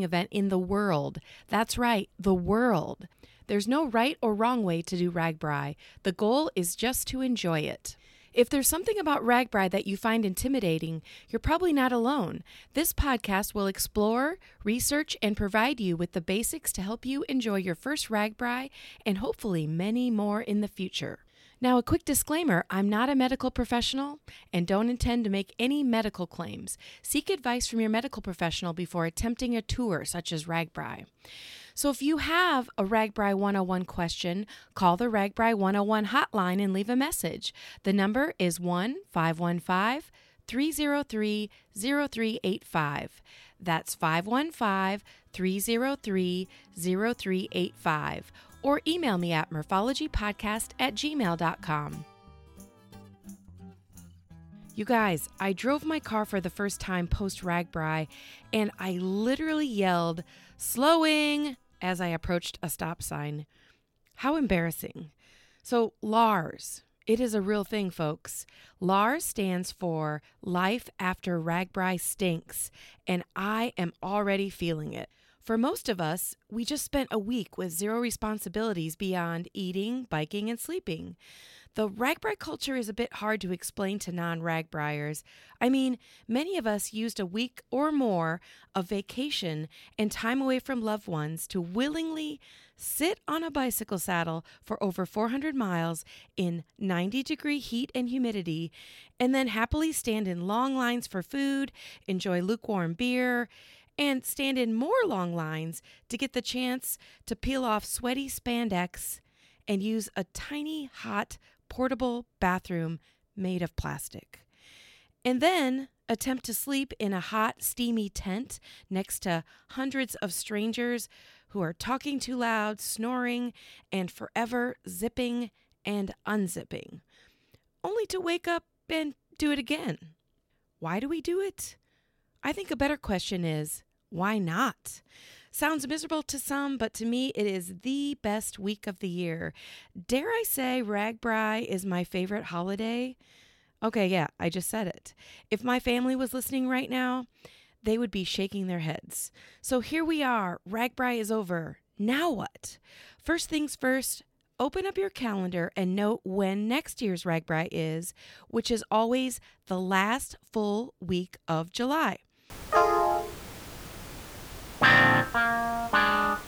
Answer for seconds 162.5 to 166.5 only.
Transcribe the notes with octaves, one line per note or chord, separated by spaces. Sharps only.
F4 G#4 A4 D#5
A#2 D3 D#3 F3 C4 D4
A#3
G#3 D4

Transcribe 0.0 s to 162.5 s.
event in the world. That's right, the world. There's no right or wrong way to do RAGBRAI. The goal is just to enjoy it. If there's something about RAGBRAI that you find intimidating, you're probably not alone. This podcast will explore, research, and provide you with the basics to help you enjoy your first RAGBRAI and hopefully many more in the future. Now, a quick disclaimer I'm not a medical professional and don't intend to make any medical claims. Seek advice from your medical professional before attempting a tour such as RAGBRAI. So, if you have a RAGBRAI 101 question, call the RAGBRAI 101 hotline and leave a message. The number is 1 515 303 0385. That's 515 303 0385 or email me at murphologypodcast at gmail.com. You guys, I drove my car for the first time post RAGBRAI and I literally yelled, slowing, as I approached a stop sign. How embarrassing. So, LARS, it is a real thing, folks. LARS stands for Life After RAGBRAI Stinks, and I am already feeling it. For most of us, we just spent a week with zero responsibilities beyond eating, biking, and sleeping. The RAGBRAI culture is a bit hard to explain to non RAGBRAIers. I mean, many of us used a week or more of vacation and time away from loved ones to willingly sit on a bicycle saddle for over 400 miles in 90 degree heat and humidity, and then happily stand in long lines for food, enjoy lukewarm beer, and stand in more long lines to get the chance to peel off sweaty spandex and use a tiny, hot, portable bathroom made of plastic. And then attempt to sleep in a hot, steamy tent next to hundreds of strangers who are talking too loud, snoring, and forever zipping and unzipping, only to wake up and do it again. Why do we do it? I think a better question is why not? Sounds miserable to some, but to me, it is the best week of the year. Dare I say, RAGBRAI is my favorite holiday? Okay, yeah, I just said it. If my family was listening right now, they would be shaking their heads. So here we are. RAGBRAI is over. Now what? First things first, open up your calendar and note when next year's RAGBRAI is, which is always the last full week of July.